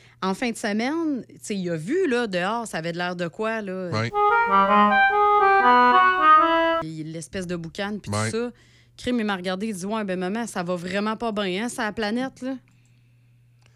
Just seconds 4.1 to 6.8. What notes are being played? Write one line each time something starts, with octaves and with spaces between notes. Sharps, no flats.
G#4
A#4
G3
G#3
G5
G#4
G4
B3
F#4
D#4
E4